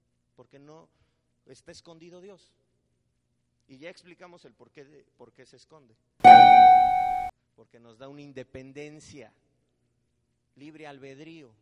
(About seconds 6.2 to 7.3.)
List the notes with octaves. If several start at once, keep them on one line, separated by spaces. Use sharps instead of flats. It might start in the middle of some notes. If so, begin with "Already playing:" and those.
F#5 G5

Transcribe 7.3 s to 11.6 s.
Porque nos da una independencia, libre albedrío.